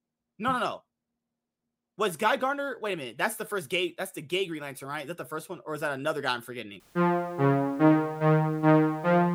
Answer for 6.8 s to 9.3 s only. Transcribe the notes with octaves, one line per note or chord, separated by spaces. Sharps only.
F3
C#3
D#3
D#3
D#3
F3